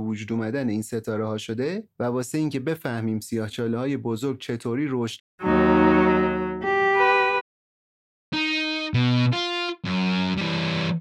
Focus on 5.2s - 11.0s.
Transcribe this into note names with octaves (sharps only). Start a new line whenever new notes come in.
D#2 F#3 D#4
G4
B4
D#4
B2
F4
F#2
E3 G3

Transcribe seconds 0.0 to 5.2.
وجود اومدن این ستاره ها شده و واسه اینکه بفهمیم سیاهچاله های بزرگ چطوری رشد